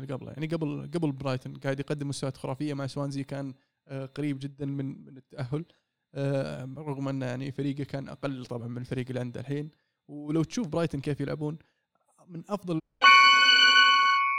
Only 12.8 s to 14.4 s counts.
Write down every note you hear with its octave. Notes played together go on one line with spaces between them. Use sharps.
C#6 F#6 C#7 D7